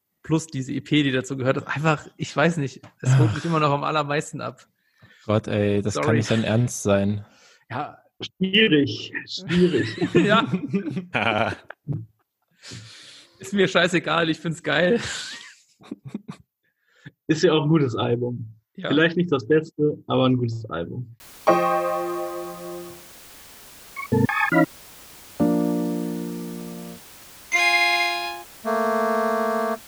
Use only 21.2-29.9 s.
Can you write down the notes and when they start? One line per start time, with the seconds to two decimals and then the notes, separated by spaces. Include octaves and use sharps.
21.47 F3 C5 D#5 G5 C#6
23.96 C#6
24.12 G#2 C3 A#3 A4
24.29 G#5 A5 C#6 D#6
24.52 E3 C#4 D#4 F5 B5
25.40 F3 A#3 D4
27.52 F4 G#5 C7
28.65 A3 A#3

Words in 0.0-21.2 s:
plus diese EP, die dazu gehört, ist einfach, ich weiß nicht, es holt mich immer noch am allermeisten ab. Gott, ey, das Sorry. kann nicht dein Ernst sein. Ja. Schwierig, schwierig. ja. ist mir scheißegal, ich find's geil. Ist ja auch ein gutes Album. Ja. Vielleicht nicht das Beste, aber ein gutes Album.